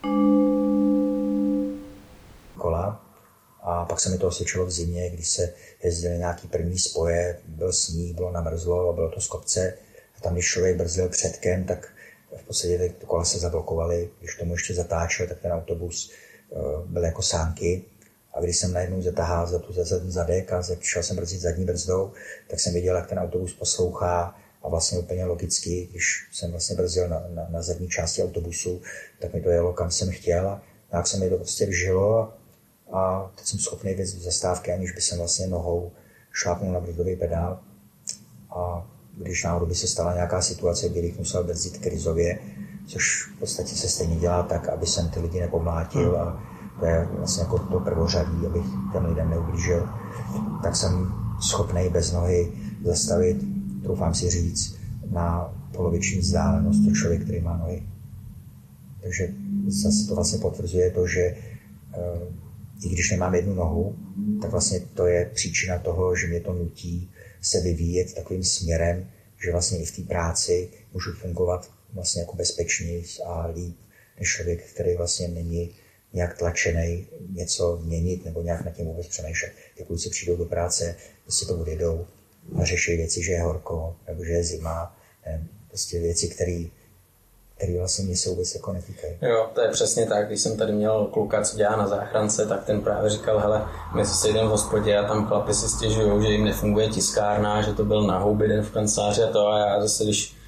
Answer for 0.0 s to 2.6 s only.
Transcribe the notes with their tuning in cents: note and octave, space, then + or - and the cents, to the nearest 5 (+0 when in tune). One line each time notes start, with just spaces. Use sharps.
G#3 +0 D4 -10 C5 -45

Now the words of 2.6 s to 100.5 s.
kola. A pak se mi to osvědčilo v zimě, když se jezdili nějaký první spoje, byl sníh, bylo namrzlo, bylo to z kopce. A tam, když člověk brzdil předkem, tak v podstatě ty kola se zablokovaly. Když tomu ještě zatáčel, tak ten autobus eh, byl jako sánky. A když jsem najednou zatahal za tu zadní zadek a začal jsem brzdit zadní brzdou, tak jsem viděl, jak ten autobus poslouchá a vlastně úplně logicky, když jsem vlastně brzdil na, na, na zadní části autobusu, tak mi to jelo, kam jsem chtěl a tak se mi to prostě vžilo a, teď jsem schopný věc z zastávky, aniž by jsem vlastně nohou šlápnul na brzdový pedál. A když náhodou by se stala nějaká situace, kdy bych musel brzdit krizově, což v podstatě se stejně dělá tak, aby jsem ty lidi nepomlátil a to je vlastně jako to prvořadí, abych těm lidem neublížil, tak jsem schopný bez nohy zastavit troufám si říct, na poloviční vzdálenost to člověk, který má nohy. Takže zase to vlastně potvrzuje to, že eh, i když nemám jednu nohu, tak vlastně to je příčina toho, že mě to nutí se vyvíjet takovým směrem, že vlastně i v té práci můžu fungovat vlastně jako bezpečněji a líp než člověk, který vlastně není nějak tlačený něco měnit nebo nějak na tím vůbec přemýšlet. Ty kluci přijdou do práce, prostě to odjedou a řeší věci, že je horko, nebo že je zima, prostě věci, které který vlastně mě se vůbec jako netýkají. Jo, to je přesně tak. Když jsem tady měl kluka, co dělá na záchrance, tak ten právě říkal, hele, my se sejdeme v hospodě a tam chlapi si stěžují, že jim nefunguje tiskárna, že to byl na houby den v kanceláři a to a já zase, když